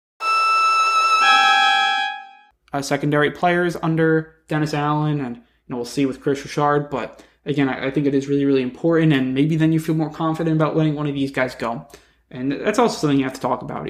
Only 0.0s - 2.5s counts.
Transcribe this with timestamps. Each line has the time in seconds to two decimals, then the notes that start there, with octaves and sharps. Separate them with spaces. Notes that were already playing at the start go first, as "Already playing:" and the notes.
0.22 E6
1.22 G5 G#5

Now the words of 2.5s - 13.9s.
uh, secondary players under Dennis Allen, and you know we'll see with Kris Richard. But again, I, I, think it is really, really important, and maybe then you feel more confident about letting one of these guys go. And that's also something you have to talk about.